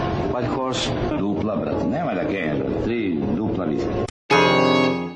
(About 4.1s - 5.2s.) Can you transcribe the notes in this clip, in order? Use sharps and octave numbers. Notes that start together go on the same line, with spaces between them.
F2 C3 D#3 D4 G#4 C#5